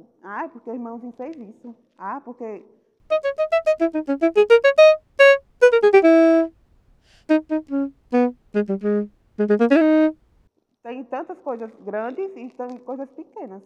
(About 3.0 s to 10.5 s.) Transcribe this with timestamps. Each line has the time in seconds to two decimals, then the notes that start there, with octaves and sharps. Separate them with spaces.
3.11 D#5
3.24 C#5
3.39 D#5
3.52 E5
3.67 D#5
3.81 E4
3.94 D#4
4.08 C#4
4.22 E4
4.37 G#4
4.50 A#4
4.64 C#5
4.78 D#5
5.20 C#5
5.62 B4
5.72 A#4
5.83 G#4
5.93 G4
6.04 E4
7.30 D#4
7.51 D#4
7.71 C#4
8.13 B3
8.55 G#3
8.69 G3
8.83 G#3
9.39 G#3
9.49 G#3
9.60 A#3
9.71 C#4
9.76 E4
9.81 D#4